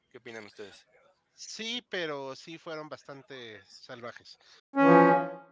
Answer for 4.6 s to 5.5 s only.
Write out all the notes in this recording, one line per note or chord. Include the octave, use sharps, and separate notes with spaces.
E3 F3 C#4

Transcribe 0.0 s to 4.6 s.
¿Qué opinan ustedes? Sí, pero sí fueron bastante salvajes.